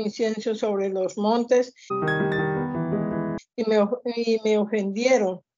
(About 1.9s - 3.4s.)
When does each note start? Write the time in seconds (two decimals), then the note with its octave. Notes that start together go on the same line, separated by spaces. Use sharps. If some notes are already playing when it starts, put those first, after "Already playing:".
Already playing: C3 G3 D#6
2.02 D#3
2.07 G#6
2.20 G3
2.32 A6
2.38 D#3
2.56 B3
2.74 E3
2.92 G#3
3.11 E3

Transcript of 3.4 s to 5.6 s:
y me, ofendieron